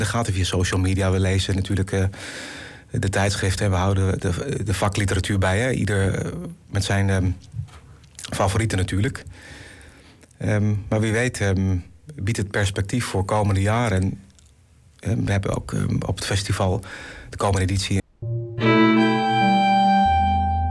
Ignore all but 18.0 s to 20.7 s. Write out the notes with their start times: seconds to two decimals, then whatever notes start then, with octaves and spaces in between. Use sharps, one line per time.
18.22 A#2
18.58 B2 A3 E4
18.98 G5
19.41 G3
20.05 E2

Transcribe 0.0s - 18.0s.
gaten via social media. We lezen natuurlijk uh, de tijdschriften en we houden de, de vakliteratuur bij. Hè? Ieder eh, met zijn um, favorieten natuurlijk. Um, maar wie weet biedt het perspectief voor komende jaren. En we hebben ook op het festival de komende editie